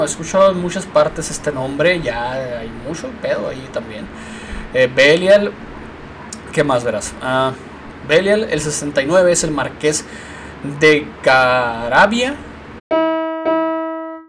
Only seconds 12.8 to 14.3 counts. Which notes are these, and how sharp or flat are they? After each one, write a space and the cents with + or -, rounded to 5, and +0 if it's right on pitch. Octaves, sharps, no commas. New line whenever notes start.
E4 -40
E4 -35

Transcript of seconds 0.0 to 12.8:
escuchado en muchas partes este nombre, ya hay mucho pedo ahí también. Eh, Belial, ¿qué más verás? Ah, Belial, el 69 es el marqués de Carabia,